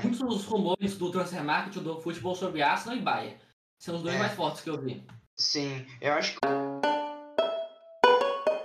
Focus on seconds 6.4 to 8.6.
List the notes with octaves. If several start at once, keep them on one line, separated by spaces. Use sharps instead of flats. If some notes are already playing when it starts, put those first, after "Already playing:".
C#3
D4
E5
B4
C#5
D#5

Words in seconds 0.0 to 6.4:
muitos rumores do transfer market do futebol sobre Arsenal e Bayern. São os dois é. mais fortes que eu vi. Sim, eu acho que